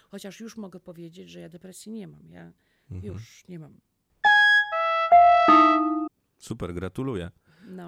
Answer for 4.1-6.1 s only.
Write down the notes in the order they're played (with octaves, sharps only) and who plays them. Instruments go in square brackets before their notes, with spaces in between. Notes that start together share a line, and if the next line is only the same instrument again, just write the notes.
[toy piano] G#5 [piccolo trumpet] G#6
[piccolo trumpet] E5
[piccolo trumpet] E5 [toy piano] F5
[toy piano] D#4 E4 D#6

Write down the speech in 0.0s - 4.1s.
Chociaż już mogę powiedzieć, że ja depresji nie mam. Ja Mhm. już nie mam.